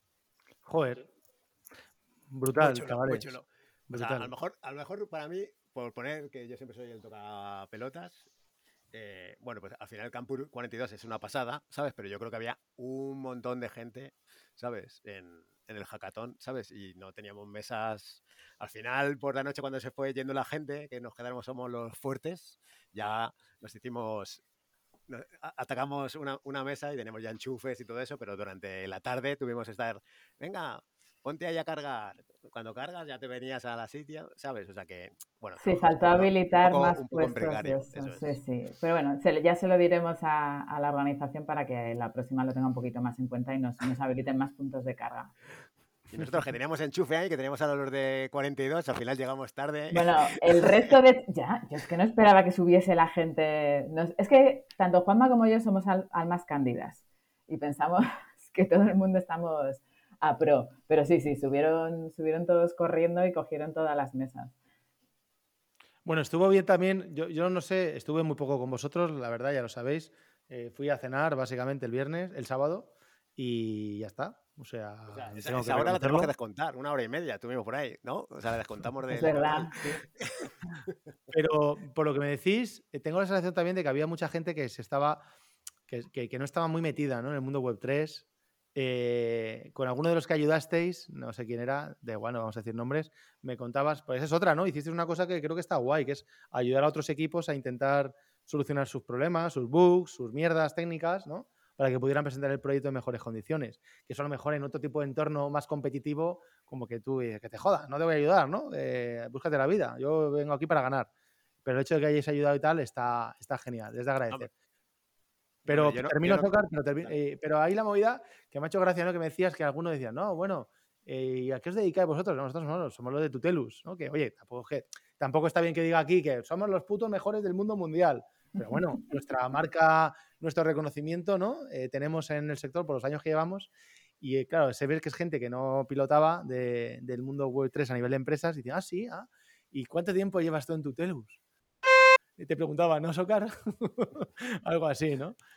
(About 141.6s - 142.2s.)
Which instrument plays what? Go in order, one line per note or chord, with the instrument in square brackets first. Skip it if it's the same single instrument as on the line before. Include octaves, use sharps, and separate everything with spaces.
[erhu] C5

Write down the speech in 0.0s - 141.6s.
Joder, brutal, chulo, muy. O sea, Brutal. a lo mejor, a lo mejor para mí, por poner que yo siempre soy el toca pelotas, eh, bueno, pues al final el Campus 42 es una pasada, ¿sabes? Pero yo creo que había un montón de gente, ¿sabes? En, en el hackathon, ¿sabes? Y no teníamos mesas. Al final, por la noche, cuando se fue yendo la gente, que nos quedamos somos los fuertes, ya nos hicimos. Atacamos una, una mesa y tenemos ya enchufes y todo eso, pero durante la tarde tuvimos que estar, venga, ponte ahí a cargar. Cuando cargas ya te venías a la sitio, ¿sabes? O sea que, bueno. Sí, faltó habilitar poco- más puestos de precario, eso. eso Sí, es. sí. Pero bueno, ya se lo diremos a, a la organización para que la próxima lo tenga un poquito más en cuenta y nos, nos habiliten más puntos de carga. Y nosotros que teníamos enchufe ahí, que teníamos a los de 42, al final llegamos tarde. Bueno, el resto de... Ya, yo es que no esperaba que subiese la gente. Nos- es que tanto Juanma como yo somos al- almas cándidas y pensamos que todo el mundo estamos a pro. Pero sí, sí, subieron, subieron todos corriendo y cogieron todas las mesas. Bueno, estuvo bien también, yo, yo no sé, estuve muy poco con vosotros, la verdad, ya lo sabéis. Eh, fui a cenar básicamente el viernes, el sábado, y ya está. O sea, O sea, esa, hora la tenemos que descontar, una hora y media tuvimos por ahí, ¿no? O sea, la descontamos de... Es verdad. sí. Pero por lo que me decís, eh, tengo la sensación también de que había mucha gente que se estaba, que, que- que no estaba muy metida ¿no? en el mundo web 3. Eh, con alguno de los que ayudasteis, no sé quién era, de igual, no vamos a decir nombres, me contabas, pues esa es otra, ¿no? Hicisteis una cosa que creo que está guay, que es ayudar a otros equipos a intentar solucionar sus problemas, sus bugs, sus mierdas técnicas, ¿no? Para que pudieran presentar el proyecto en mejores condiciones. Que eso a lo mejor en otro tipo de entorno más competitivo, como que tú, que te jodas, no te voy a ayudar, ¿no? Eh, búscate la vida, yo vengo aquí para ganar. Pero el hecho de que hayáis ayudado y tal está, está genial, es de agradecer. Pero yo no- termino no- Zócar, pero, termi- eh, pero ahí la movida que me ha hecho gracia, ¿no? Que me decías que alguno decía, no, bueno, eh, ¿y a qué os dedicáis vosotros? No, Nosotros somos, somos los de Tutelus, ¿no? Que, oye, tampoco, que, tampoco está bien que diga aquí que somos los putos mejores del mundo mundial. Pero bueno, nuestra marca, nuestro reconocimiento, ¿no? Eh, tenemos en el sector por los años que llevamos. Y eh, claro, se ve que es gente que no pilotaba de- del mundo Web 3 a nivel de empresas y dice, ah, sí, ah, ¿y cuánto tiempo llevas tú en Tutelus?